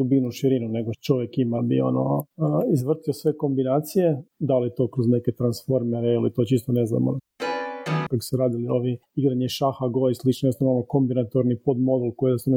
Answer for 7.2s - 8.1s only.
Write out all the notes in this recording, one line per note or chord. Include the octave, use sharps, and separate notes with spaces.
C4 C#4 B4 D5 G#5
D#3 F#3 A3 B3 C#4 D4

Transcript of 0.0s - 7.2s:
dubinu, širinu nego čovjek ima bi ono izvrtio sve kombinacije, da li to kroz neke transformere ili to čisto ne znam ono,